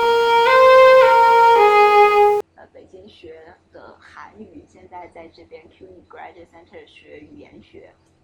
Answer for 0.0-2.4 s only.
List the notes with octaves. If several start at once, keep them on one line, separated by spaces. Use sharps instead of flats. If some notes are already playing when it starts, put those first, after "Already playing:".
Already playing: A#4
C5
A#4
G#4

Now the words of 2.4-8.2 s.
呃北京学的韩语，现在在这边 CUNY Graduate Center 学语言学。